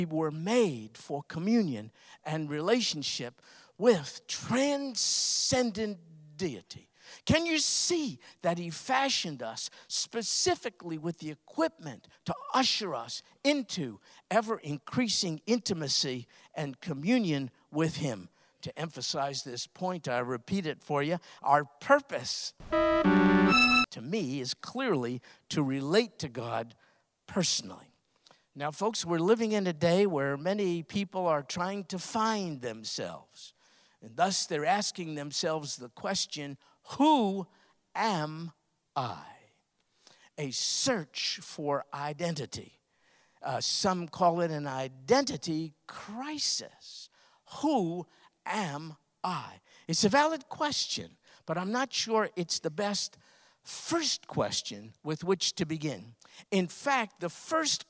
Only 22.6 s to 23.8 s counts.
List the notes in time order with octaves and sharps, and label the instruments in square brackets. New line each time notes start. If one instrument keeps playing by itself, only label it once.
[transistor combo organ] E4 [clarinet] D#5
[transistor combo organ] F#3 G3 [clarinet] D4
[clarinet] B3 [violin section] E6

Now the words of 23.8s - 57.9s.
to me, is clearly to relate to God personally. Now, folks, we're living in a day where many people are trying to find themselves. And thus, they're asking themselves the question who am I? A search for identity. Uh, some call it an identity crisis. Who am I? It's a valid question, but I'm not sure it's the best first question with which to begin. In fact, the first